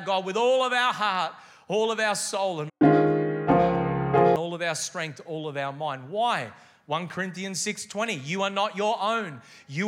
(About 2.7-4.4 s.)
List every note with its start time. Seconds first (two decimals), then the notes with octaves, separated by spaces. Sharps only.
2.81 D#3 G#3 C#4 F4
3.47 C#2 C#3 F3 A#3
4.14 F3 A#3 F4 G#4